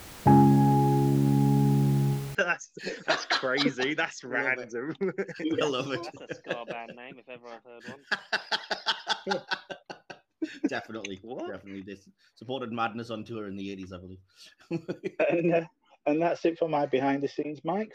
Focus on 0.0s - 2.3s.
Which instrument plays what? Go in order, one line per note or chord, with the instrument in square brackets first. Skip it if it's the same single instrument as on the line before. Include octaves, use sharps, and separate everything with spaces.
[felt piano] C#2 C#3 G#5